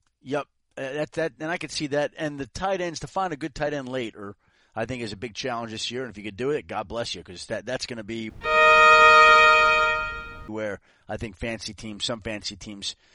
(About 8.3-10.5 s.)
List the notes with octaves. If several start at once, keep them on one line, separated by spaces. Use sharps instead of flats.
A#4 D#5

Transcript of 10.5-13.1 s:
where I think fancy teams, some fancy teams,